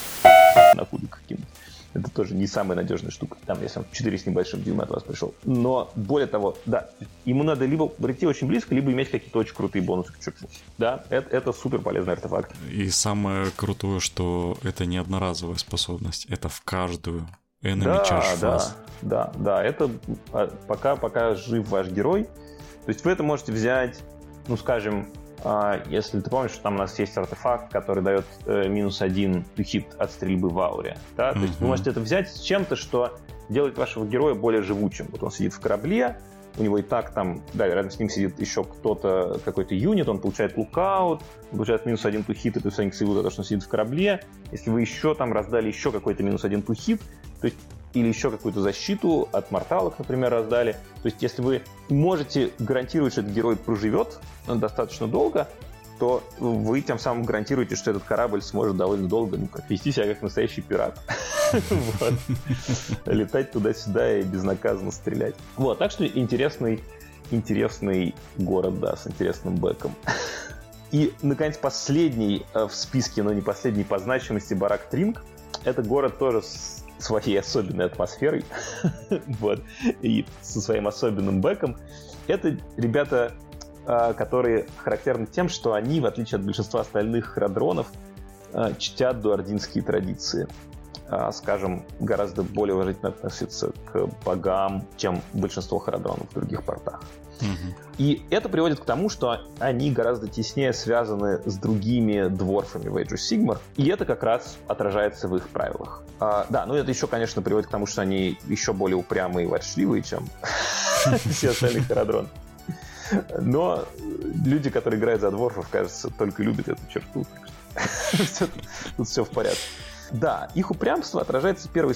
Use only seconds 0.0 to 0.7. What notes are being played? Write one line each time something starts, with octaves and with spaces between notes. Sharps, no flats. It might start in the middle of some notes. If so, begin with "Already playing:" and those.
E5 F#5
D#5 F5